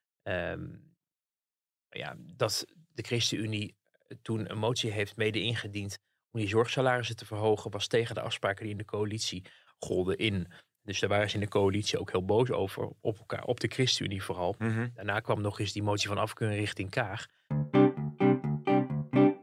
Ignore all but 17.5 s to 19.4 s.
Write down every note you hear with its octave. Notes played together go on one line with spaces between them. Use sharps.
D2
C3 G3 D4 G4
D2
C3 G3 D4 G4
D2
C3 G3 D4 G4
D2
C3 G3 D4 G4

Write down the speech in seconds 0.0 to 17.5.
ehm, ja, dat de ChristenUnie toen een motie heeft mede ingediend om die zorgsalarissen te verhogen, was tegen de afspraken die in de coalitie golden in. Dus daar waren ze in de coalitie ook heel boos over, op elkaar, op de ChristenUnie vooral. Mhm. Daarna kwam nog eens die motie van afkeuring richting Kaag.